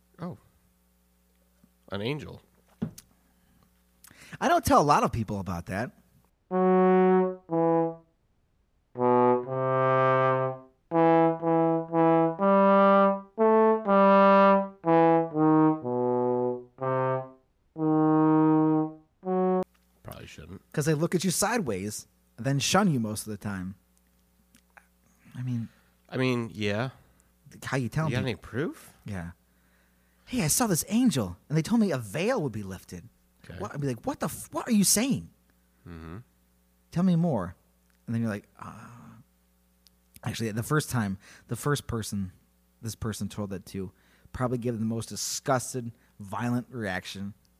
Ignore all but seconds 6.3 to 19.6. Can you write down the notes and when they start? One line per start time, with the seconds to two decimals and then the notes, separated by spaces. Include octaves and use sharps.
6.52 F#3
7.51 E3
8.98 B2
9.46 C3
10.93 E3
11.42 E3
11.91 E3
12.40 G3
13.39 A3
13.87 G3
14.86 E3
15.34 D#3
15.84 B2
16.81 C3
17.78 D#3
19.25 F#3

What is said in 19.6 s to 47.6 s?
Probably shouldn't. because they look at you sideways, then shun you most of the time. I mean, I mean, yeah. how you tell You got people? any proof? Yeah. Hey, I saw this angel, and they told me a veil would be lifted. Okay. What? I'd be like, what the? F- what are you saying? Mm-hmm. Tell me more. And then you're like, ah. Actually, the first time, the first person, this person told that to, probably gave the most disgusted, violent reaction.